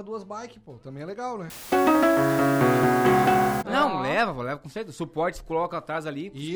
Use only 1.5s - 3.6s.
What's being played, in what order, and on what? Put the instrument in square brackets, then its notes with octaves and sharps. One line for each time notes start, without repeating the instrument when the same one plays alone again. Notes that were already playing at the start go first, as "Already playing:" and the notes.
[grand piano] C#4 [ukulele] F#4
[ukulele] D#4
[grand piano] C#4
[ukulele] E4
[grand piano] C#3
C#3
B2
B2
[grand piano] C#2 [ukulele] F#4
[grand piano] C#2 [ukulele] F#4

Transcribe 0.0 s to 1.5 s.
duas bikes, pô. Também é legal, né?